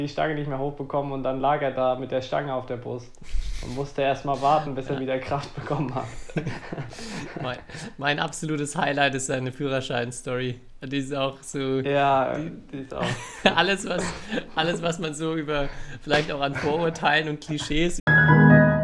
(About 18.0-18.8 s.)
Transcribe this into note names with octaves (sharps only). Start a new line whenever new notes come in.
D#2 G#6
F#6
D#3 G#3 B3 B5
D#2 D#5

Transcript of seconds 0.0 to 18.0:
die Stange nicht mehr hochbekommen und dann lag er da mit der Stange auf der Brust und musste erst mal warten, bis er wieder Kraft bekommen hat. mein, mein, absolutes Highlight ist seine Führerschein-Story. Die ist auch so. Ja, die, die ist auch. alles, was, alles, was man so über, vielleicht auch an Vorurteilen und Klischees